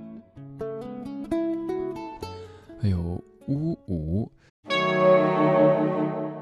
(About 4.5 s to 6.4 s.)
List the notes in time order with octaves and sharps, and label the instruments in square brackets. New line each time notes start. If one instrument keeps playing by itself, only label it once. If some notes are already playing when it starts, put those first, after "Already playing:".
[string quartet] D#3 F#3 A3 [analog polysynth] C#5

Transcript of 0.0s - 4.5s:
还有乌五，